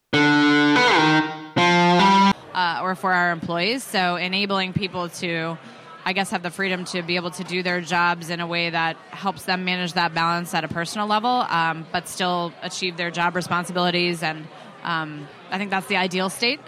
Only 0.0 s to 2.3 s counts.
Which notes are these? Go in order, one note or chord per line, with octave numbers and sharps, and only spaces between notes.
D3
B3
D#3
F3
G3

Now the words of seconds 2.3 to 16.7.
uh, or for our employees. So enabling people to, I guess, have the freedom to be able to do their jobs in a way that helps them manage that balance at a personal level, um, but still achieve their job responsibilities. And um, I think that's the ideal state.